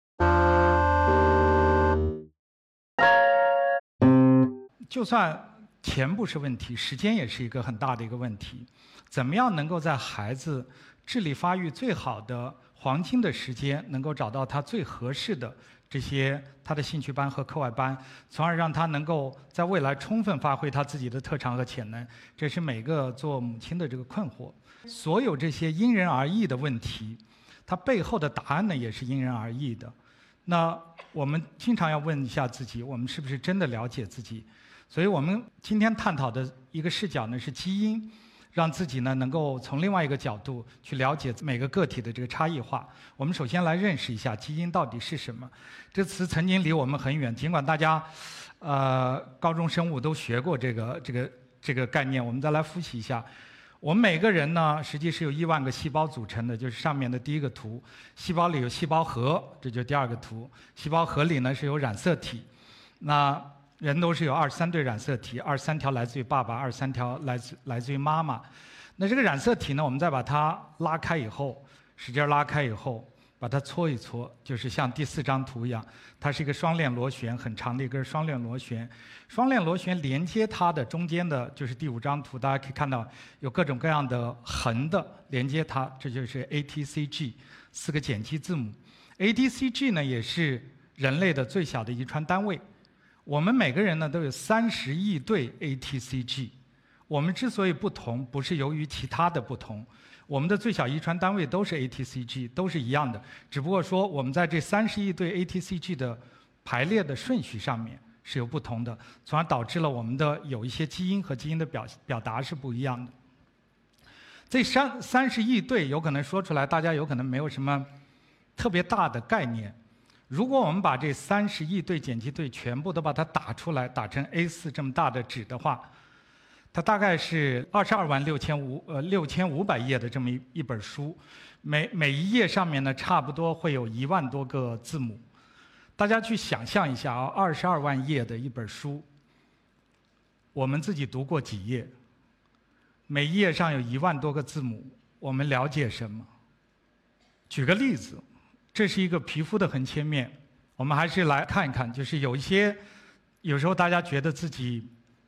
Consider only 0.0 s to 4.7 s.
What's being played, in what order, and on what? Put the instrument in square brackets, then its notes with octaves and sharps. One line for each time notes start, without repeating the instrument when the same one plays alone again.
[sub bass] E2 [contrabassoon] F3 [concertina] D4 C5
[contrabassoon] D#2
[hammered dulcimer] C#5 F5 A#5
[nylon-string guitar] C3